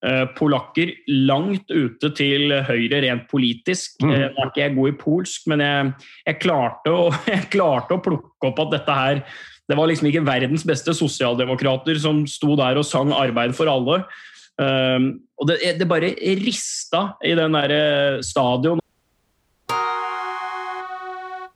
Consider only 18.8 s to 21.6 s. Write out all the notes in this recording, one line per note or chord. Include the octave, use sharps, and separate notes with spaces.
F#4 A#4 G#5 C6 D#6